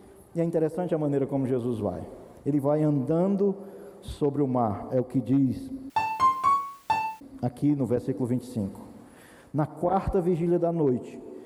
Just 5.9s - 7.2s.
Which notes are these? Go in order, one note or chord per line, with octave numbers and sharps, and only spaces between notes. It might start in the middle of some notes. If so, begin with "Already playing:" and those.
A5
C6
C#6
A5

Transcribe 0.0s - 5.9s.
e é interessante a maneira como Jesus vai. Ele vai andando sobre o mar, é o que diz